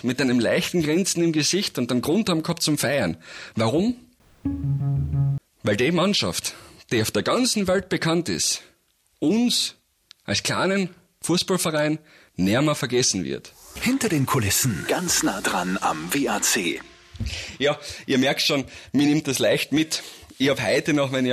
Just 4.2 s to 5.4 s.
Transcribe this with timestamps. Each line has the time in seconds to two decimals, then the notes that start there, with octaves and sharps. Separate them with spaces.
4.45 D#2 C#4
4.63 C#3
4.80 C#3
4.96 D#2
5.13 C#3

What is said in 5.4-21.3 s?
Weil die Mannschaft, die auf der ganzen Welt bekannt ist, uns als kleinen Fußballverein mehr vergessen wird. Hinter den Kulissen, ganz nah dran am WAC. Ja, ihr merkt schon, mir nimmt das leicht mit. Ich habe heute noch, wenn ich